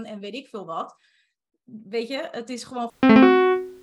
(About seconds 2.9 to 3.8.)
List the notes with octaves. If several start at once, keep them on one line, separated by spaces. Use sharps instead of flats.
C4
A3
C4
F#4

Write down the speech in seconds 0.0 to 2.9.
en weet ik veel wat. Weet je, het is gewoon